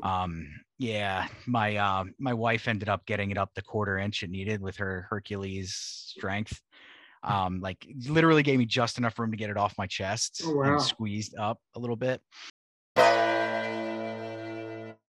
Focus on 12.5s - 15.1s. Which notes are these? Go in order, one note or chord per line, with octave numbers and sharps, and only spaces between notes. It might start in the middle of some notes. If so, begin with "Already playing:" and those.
A2 B4 D#5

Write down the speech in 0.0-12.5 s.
Um, yeah, my uh, my wife ended up getting it up the quarter inch it needed with her Hercules strength. Um, like literally gave me just enough room to get it off my chest Oh, wow. and squeezed up a little bit.